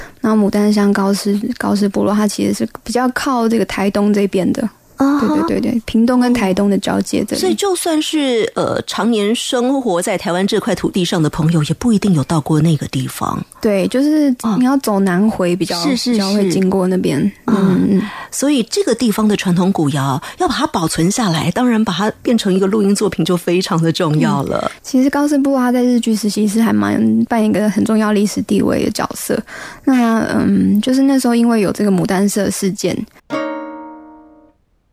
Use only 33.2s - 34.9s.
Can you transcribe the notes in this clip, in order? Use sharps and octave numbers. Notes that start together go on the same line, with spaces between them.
A#3 D4 D#4 C#5